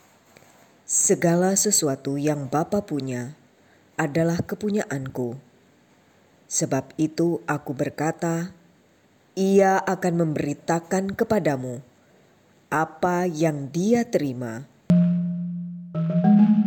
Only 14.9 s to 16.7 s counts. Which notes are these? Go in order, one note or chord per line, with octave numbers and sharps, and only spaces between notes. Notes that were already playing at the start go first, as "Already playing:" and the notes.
Already playing: F3
E3
F3
G#3
A3